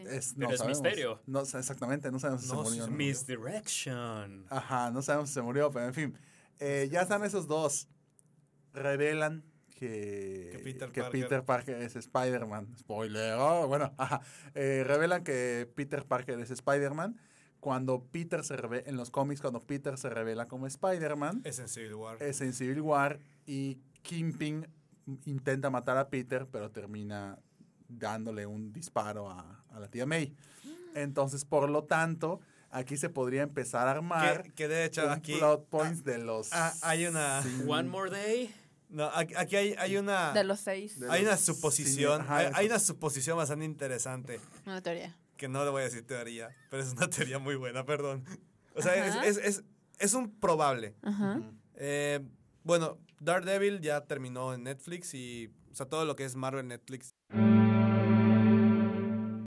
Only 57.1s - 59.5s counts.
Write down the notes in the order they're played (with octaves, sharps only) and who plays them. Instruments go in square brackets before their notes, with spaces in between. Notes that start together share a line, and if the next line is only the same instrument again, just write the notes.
[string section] A2 G3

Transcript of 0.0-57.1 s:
es, Pero es sabemos. Misterio. No, exactamente, no sabemos si No, se murió. ¿no? murió. Misdirection. Ajá, no sabemos si se murió, pero en fin. Eh, ya están esos dos. Revelan que, Que Peter que Parker. Peter Parker es Spider-Man. Spoiler. oh, bueno, ajá. Eh, revelan que Peter Parker es Spider-Man. Cuando Peter se revela, en los cómics, cuando Peter se revela como Spider-Man, Es en Civil War. es en Civil War y Kingpin intenta matar a Peter, pero termina dándole un disparo a, a la tía May. Entonces, por lo tanto, aquí se podría empezar a armar que, que de hecho un aquí plot points de los ah, hay una One more day. No, aquí aquí hay, hay una De los seis. De hay los una suposición, cine- ajá, hay, una suposición bastante interesante Una teoría. que no le voy a decir teoría, pero es una teoría muy buena, perdón. O sea, es, es, es, es un probable. Ajá. Eh, bueno, Daredevil ya terminó en Netflix y o sea, todo lo que es Marvel Netflix